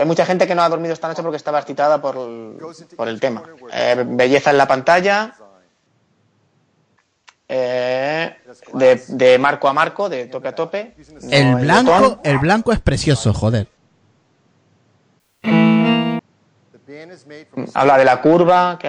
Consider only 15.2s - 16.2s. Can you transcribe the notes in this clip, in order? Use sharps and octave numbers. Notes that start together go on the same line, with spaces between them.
E3 A3
A#3